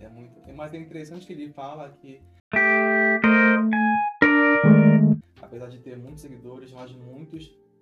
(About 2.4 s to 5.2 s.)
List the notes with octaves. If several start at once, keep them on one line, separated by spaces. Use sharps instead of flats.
A3 G4
A3 A#4 C5 D#5
G#5
D4 A#4 D5 A#5
D#3 G#3 A3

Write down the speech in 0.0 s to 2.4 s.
É muito... Mas é interessante que ele fala que,